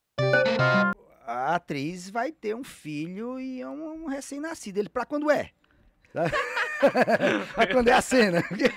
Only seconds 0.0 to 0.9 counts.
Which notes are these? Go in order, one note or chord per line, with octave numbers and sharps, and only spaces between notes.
C3 G4 D5
C5 D#7
A3 A#3
C3 F4 F#4 D#5
G3